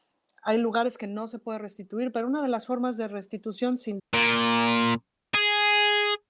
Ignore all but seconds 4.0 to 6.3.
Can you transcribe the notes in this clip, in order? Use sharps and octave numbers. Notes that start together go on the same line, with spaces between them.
A#2
G#4